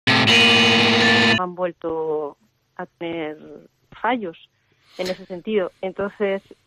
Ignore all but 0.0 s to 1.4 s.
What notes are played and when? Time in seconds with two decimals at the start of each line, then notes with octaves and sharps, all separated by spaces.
0.08 A2 C3
0.28 A2 A#3 D#7 F7 F#7
1.02 A6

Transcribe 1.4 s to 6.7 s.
han vuelto a tener fallos en ese sentido. Entonces,